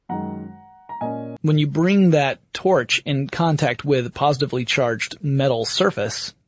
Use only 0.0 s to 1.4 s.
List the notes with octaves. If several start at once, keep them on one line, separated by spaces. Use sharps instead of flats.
F#2 D#3 G#3 F#5 A#5
A#5
A#2 A#3 C#4 D#5 G#5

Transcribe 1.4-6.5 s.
When you bring that torch in contact with a positively charged metal surface,